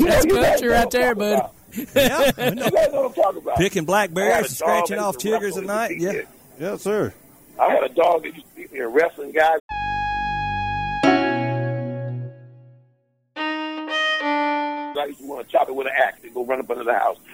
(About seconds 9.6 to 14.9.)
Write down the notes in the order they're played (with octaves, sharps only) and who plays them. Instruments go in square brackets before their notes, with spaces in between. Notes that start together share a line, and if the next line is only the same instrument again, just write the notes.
[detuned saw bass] G1 [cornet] G#5
[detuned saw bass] B2 [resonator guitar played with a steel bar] C#4 [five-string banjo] E4 F#4
[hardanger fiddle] D#4
D#5
D4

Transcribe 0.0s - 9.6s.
You know, That's country right there, I'm buddy. talking Yeah, you guys know what I'm talking about. Picking blackberries and scratching off used to chiggers at night. as a Yeah, sir. I had a dog that used to beat me in wrestling guys.